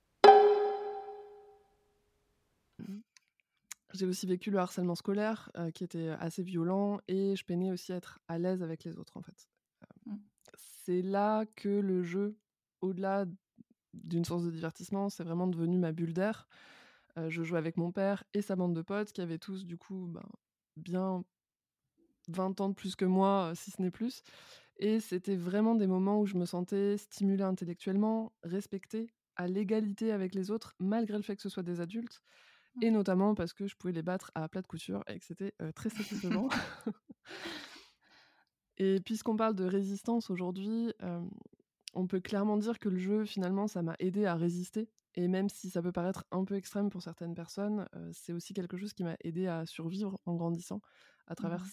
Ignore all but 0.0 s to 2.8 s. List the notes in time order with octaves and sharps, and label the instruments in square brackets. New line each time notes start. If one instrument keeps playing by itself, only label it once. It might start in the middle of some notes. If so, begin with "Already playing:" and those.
[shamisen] G#4 G5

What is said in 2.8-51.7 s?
J'ai aussi vécu le harcèlement scolaire qui était assez violent et je peinais aussi à être à l'aise avec les autres en fait. Mmh. C'est là que le jeu, au-delà d'une source de divertissement, c'est vraiment devenu ma bulle d'air. je jouais avec mon père et sa bande de potes qui avaient tous du coup ben, bien 20 ans de plus que moi, si ce n'est plus. Et c'était vraiment des moments où je me sentais stimulée intellectuellement, respectée, à l'égalité avec les autres, malgré le fait que ce soit des adultes. Et mmh. notamment parce que je pouvais les battre à plat de couture et que c'était très satisfaisant. et puisqu'on parle de résistance aujourd'hui, on peut clairement dire que le jeu, finalement, ça m'a aidé à résister. Et même si ça peut paraître un peu extrême pour certaines personnes, c'est aussi quelque chose qui m'a aidé à survivre en grandissant à travers, mmh.